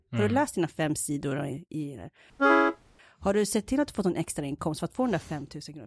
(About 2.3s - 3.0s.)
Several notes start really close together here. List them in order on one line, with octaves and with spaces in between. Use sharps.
C#4 G#4 E4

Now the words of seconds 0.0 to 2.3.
Har du läst dina fem sidor i, i?